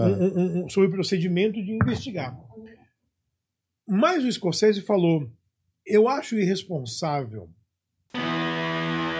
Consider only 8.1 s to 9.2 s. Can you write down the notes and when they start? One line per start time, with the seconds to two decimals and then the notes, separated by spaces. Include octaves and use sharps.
8.15 E3 B3